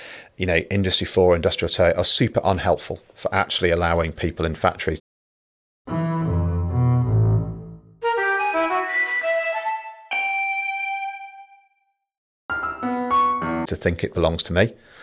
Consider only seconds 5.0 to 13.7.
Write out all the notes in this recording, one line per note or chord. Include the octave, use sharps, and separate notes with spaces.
E3
F2
B2
A1
A#4
G4
G#5
E4
F#4
B6
B6
E5
E5
A5
G5
F6
E6
B3
C#6
E2